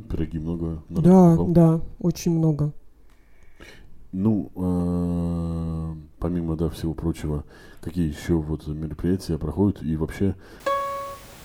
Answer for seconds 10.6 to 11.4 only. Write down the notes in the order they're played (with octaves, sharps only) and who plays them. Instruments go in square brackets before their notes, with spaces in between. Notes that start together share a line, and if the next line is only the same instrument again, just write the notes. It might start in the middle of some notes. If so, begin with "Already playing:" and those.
[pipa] C#5